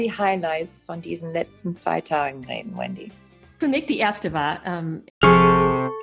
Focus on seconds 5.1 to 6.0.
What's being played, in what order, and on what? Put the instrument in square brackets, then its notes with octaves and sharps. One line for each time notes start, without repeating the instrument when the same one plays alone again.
[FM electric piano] G#1 F3 [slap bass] C3 [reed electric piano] G#4 [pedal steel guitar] A4 C#6 F6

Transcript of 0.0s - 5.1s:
die Highlights von diesen letzten zwei Tagen reden, Wendy. Für mich die erste war, ähm,